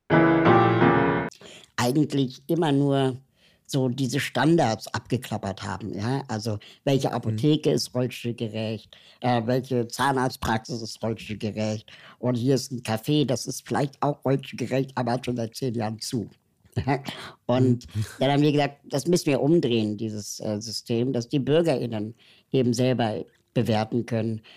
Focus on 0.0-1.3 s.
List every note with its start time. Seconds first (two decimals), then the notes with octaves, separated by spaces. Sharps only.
0.10 C#2 C#3 E3 A#3 E4
0.45 A#2 F3 A3 E4 G4
0.81 E1 D2 C#3 F3 A#3